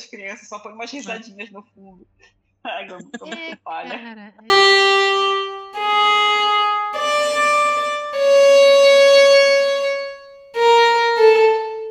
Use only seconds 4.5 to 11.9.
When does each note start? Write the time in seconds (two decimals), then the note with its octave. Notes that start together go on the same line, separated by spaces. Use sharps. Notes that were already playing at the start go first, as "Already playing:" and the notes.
Already playing: G4
5.79 G#4
6.98 D5
8.18 C#5
10.57 A#4
11.18 A4